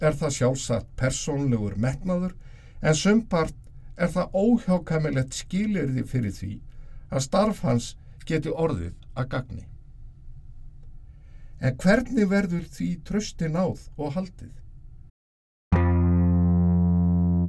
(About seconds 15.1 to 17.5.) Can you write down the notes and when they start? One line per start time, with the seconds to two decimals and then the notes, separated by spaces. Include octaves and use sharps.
15.72 F2 F3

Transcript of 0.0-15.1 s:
er það sjálfsagt persónlegur metnaður en sumpart er það óhjákamilegt skilirði fyrir því að starf hans geti orðið að gagni. En hvernig verður því trösti náð og haldið?